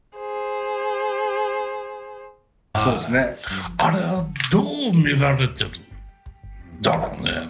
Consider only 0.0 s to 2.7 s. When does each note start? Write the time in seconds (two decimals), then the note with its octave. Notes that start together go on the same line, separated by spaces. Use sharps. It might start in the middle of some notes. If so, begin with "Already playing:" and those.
0.17 G#4 C5